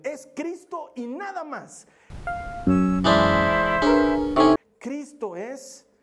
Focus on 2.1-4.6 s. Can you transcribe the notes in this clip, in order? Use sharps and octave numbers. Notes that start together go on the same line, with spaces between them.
F5
F#2 C#4 E6
E3 G#3 D4 E4 C5 E5
C#4 D4 G#4 A#4 B4
C3 C#4 D#4 A4 E5 G#5 C#6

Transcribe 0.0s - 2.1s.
Es Cristo y nada más.